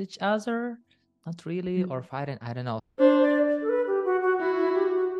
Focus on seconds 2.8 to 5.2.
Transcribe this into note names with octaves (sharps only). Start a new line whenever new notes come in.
D4 C5
D5
A4
B4
G4
F#4
F#4
E4 F#4
E4
G4
F#4